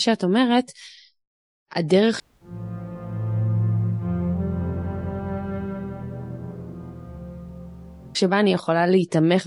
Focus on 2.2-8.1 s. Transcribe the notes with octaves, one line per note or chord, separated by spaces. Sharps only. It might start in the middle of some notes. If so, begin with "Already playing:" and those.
A1 A2 F3
G1 F2 C3 F3
G3
F1 E2 B2
F3
D2 C3